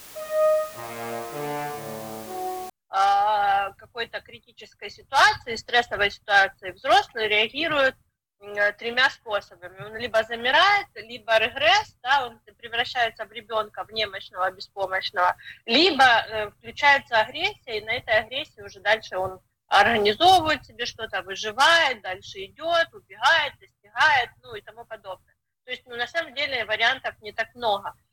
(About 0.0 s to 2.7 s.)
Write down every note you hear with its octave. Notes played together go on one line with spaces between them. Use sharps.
D#5
A#2
D3
A2
F#4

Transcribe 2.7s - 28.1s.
какой-то критической ситуации, стрессовой ситуации взрослые реагируют Э, тремя способами. Он либо замирает, либо регресс, да, он превращается в ребенка, в немощного, беспомощного, либо э, включается агрессия, и на этой агрессии уже дальше он организовывает себе что-то, выживает, дальше идет, убегает, достигает, ну и тому подобное. То есть, ну, на самом деле вариантов не так много.